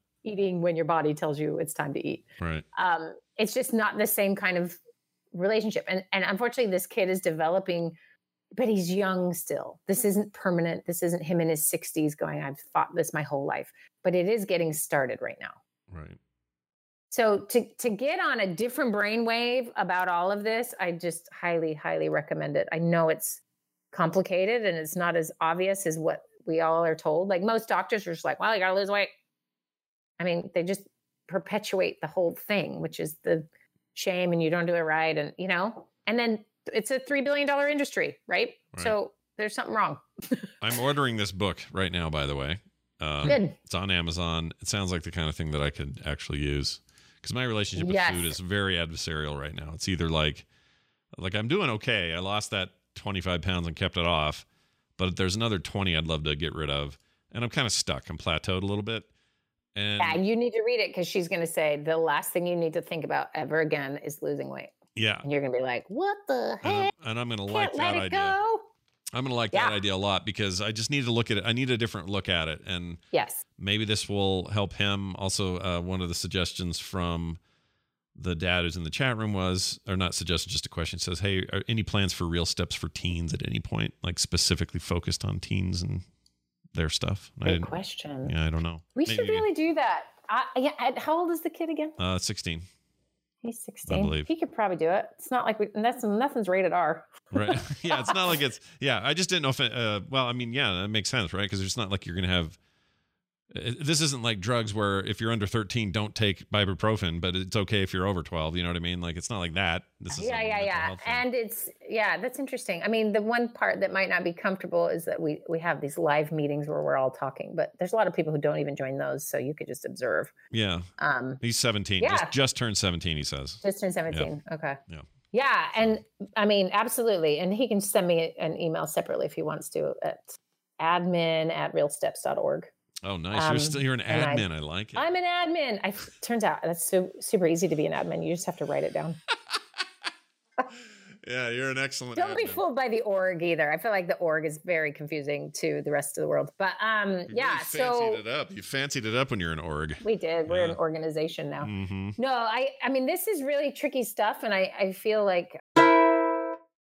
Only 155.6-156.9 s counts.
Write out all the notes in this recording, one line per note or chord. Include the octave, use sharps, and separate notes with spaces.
E4 A#4 C5 E5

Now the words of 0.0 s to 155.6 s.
eating when your body tells you it's time to eat Right. um, it's just not the same kind of relationship. And and unfortunately, this kid is developing, but he's young still. This isn't permanent. This isn't him in his 60s going, I've fought this my whole life. But it is getting started right now. Right. So to to get on a different brainwave about all of this, I just highly, highly recommend it. I know it's complicated and it's not as obvious as what we all are told. Like most doctors are just like, well, you gotta lose weight. I mean, they just perpetuate the whole thing, which is the shame and you don't do it right and you know and then it's a three billion dollar industry right? Right. so there's something wrong I'm ordering this book right now, by the way. Um, Good. It's on Amazon. It sounds like the kind of thing that I could actually use because my relationship with Yes. food is very adversarial right now. It's either like, like I'm doing okay. I lost that 25 pounds and kept it off, but there's another 20 I'd love to get rid of, and I'm kind of stuck. I'm plateaued a little bit, and yeah you need to read it because she's going to say the last thing you need to think about ever again is losing weight yeah, and you're going to be like what the heck and I'm, and I'm gonna like can't let that idea. go I'm gonna like that idea a lot because I just need to look at it. I need a different look at it, and yes maybe this will help him. Also, uh, one of the suggestions from the dad who's in the chat room was, or not suggestion, just a question says, "Hey, are any plans for real steps for teens at any point, like specifically focused on teens and their stuff?" I good question Yeah, I don't know. we Maybe should really do that I, yeah, how old is the kid again. Uh, sixteen, he's 16 I believe. he could probably do it it's not like we that's nothing's rated r right? yeah, it's not like it's. Yeah, I just didn't know if. It, uh, well, I mean, yeah, that makes sense, right? Because it's not like you're gonna have. It- This isn't like drugs where if you're under 13, don't take ibuprofen, but it's okay if you're over 12. You know what I mean? Like it's not like that. This is yeah yeah yeah and it's yeah that's interesting i mean the one part that might not be comfortable is that we we have these live meetings where we're all talking but there's a lot of people who don't even join those so you could just observe Yeah. um He's 17. Yeah. Just, just turned 17, he says. just turned 17 okay Yeah. yeah and i mean absolutely and he can send me an email separately if he wants to at admin at realsteps.org Oh, nice. Um, you're still you're an and I- admin. I, like it. i'm an admin i turns out that's so super easy to be an admin you just have to write it down yeah, you're an excellent Don't be fooled by the org either. I feel like the org is very confusing to the rest of the world. But um, You yeah, really so fancied it up. You fancied it up when you're an org. we did. We're Yeah. an organization now. hmm No, I I mean this is really tricky stuff, and I I feel like